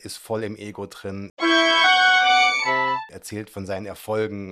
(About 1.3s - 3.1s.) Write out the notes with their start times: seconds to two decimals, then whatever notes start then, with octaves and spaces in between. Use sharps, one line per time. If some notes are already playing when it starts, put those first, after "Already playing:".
1.42 E4 C#6 G6
1.84 F#5
2.23 D6 C#7
2.65 C3 E5 A5 B5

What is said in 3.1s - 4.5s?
erzählt von seinen Erfolgen